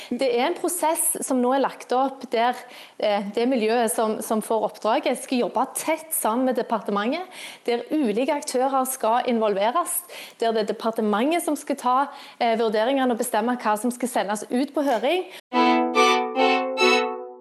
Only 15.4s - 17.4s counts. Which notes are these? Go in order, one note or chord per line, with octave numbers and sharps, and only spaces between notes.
B3 E4 A4
B3 F#4 A4 D6
C4 F#4 A4
B3 F#4 A4 E6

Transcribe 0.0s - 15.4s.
Det er en prosess som nå er lagt opp der eh, det miljøet som, som får oppdraget, skal jobbe tett sammen med departementet, der ulike aktører skal involveres, der det er departementet som skal ta eh, vurderingene og bestemme hva som skal sendes ut på høring,